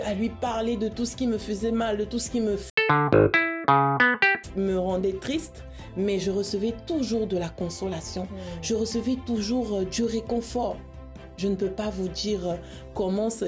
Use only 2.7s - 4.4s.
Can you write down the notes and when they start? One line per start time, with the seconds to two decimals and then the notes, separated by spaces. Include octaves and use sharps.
2.77 A4
2.89 D3
3.13 G#1
3.34 E4
3.68 C#3
4.00 B3
4.22 G4